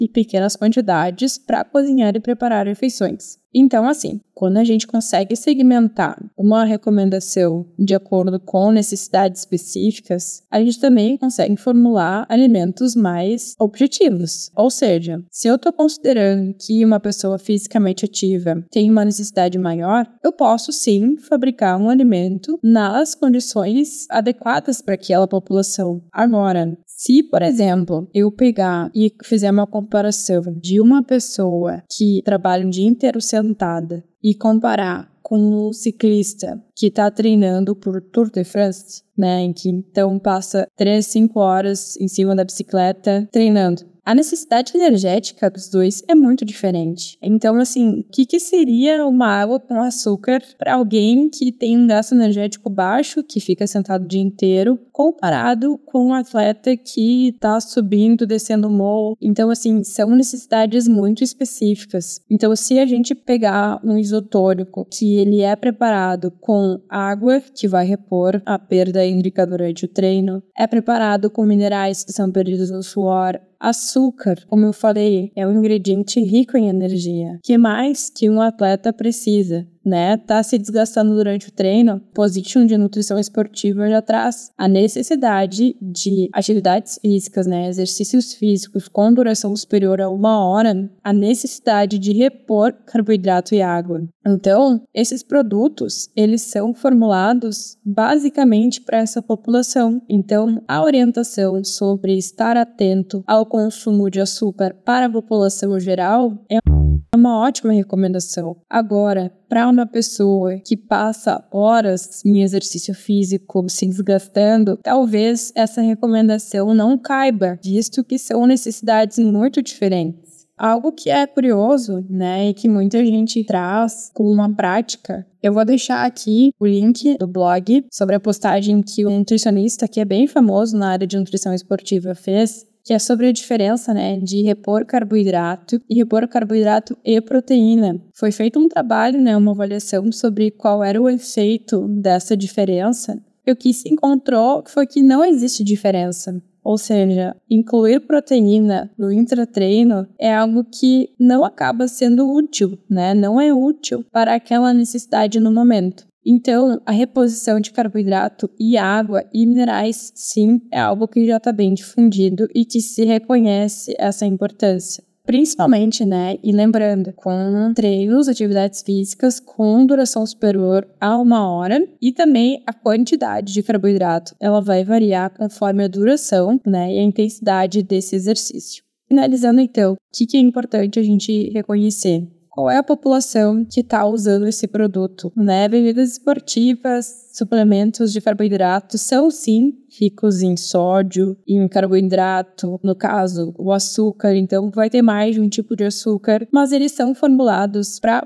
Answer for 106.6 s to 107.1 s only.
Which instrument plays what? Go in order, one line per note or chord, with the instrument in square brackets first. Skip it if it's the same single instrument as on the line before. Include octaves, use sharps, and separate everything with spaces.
[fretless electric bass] D2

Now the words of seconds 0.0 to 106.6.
e pequenas quantidades para cozinhar e preparar refeições. Então, assim, quando a gente consegue segmentar uma recomendação de acordo com necessidades específicas, a gente também consegue formular alimentos mais objetivos. Ou seja, se eu estou considerando que uma pessoa fisicamente ativa tem uma necessidade maior, eu posso sim fabricar um alimento nas condições adequadas para aquela população. Agora, se, por exemplo, eu pegar e fizer uma comparação de uma pessoa que trabalha um dia inteiro sentada e comparar com um ciclista que está treinando por Tour de France, né, em que então passa 3, 5 horas em cima da bicicleta treinando. A necessidade energética dos dois é muito diferente. Então, assim, o que, que seria uma água com açúcar para alguém que tem um gasto energético baixo, que fica sentado o dia inteiro, comparado com um atleta que está subindo, descendo o morro? Então, assim, são necessidades muito específicas. Então, se a gente pegar um isotônico que ele é preparado com água, que vai repor a perda hídrica durante o treino, é preparado com minerais que são perdidos no suor, Açúcar, como eu falei, é um ingrediente rico em energia, que mais que um atleta precisa né, tá se desgastando durante o treino, Position de nutrição esportiva já traz a necessidade de atividades físicas, né, exercícios físicos com duração superior a uma hora, a necessidade de repor carboidrato e água. Então, esses produtos, eles são formulados basicamente para essa população. Então, a orientação sobre estar atento ao consumo de açúcar para a população geral é